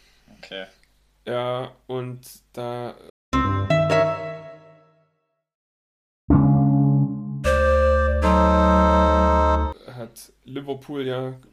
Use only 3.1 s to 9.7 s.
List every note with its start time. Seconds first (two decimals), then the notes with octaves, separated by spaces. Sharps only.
3.33 C#2 C4
3.45 G2
3.70 D#3 E5
3.90 A#4 C#5 E5
6.30 C#3 G#3 C#4 D4
7.45 D2 C5 D5
8.23 F#3 D#4 A4 C5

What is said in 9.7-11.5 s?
hat Liverpool ja